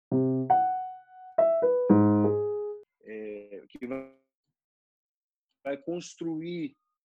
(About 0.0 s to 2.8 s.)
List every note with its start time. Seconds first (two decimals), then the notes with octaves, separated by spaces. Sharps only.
0.11 C3
0.50 F#5
1.38 E5
1.62 B4
1.90 G#2
2.24 G#4